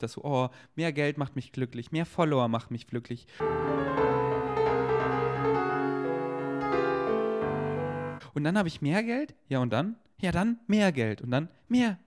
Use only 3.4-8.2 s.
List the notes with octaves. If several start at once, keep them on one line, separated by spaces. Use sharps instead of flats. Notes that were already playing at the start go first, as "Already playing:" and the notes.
Already playing: E1 D#2 G4 A4
C#3
D5
C#5
C5
C2 A4 B4
C2
G#4
A4
C2 G#4 A#4
G4 A4
C2
G#4 A#4
C#3 G#4
A4
F#4 G#4
C#3
E3
C#3
G#4
E3 F4 G4
A3
G1
E3